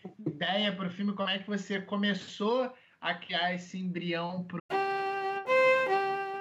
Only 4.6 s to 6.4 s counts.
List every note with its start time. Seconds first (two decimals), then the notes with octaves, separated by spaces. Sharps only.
4.70 G4
5.48 C5
5.88 G4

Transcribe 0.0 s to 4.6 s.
ideia para o filme? Como é que você começou a criar esse embrião